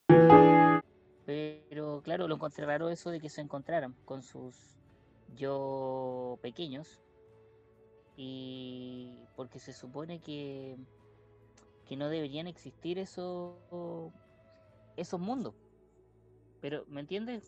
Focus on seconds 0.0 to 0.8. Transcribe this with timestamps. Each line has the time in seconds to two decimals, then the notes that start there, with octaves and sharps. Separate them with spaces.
0.09 E3
0.30 D4 G#4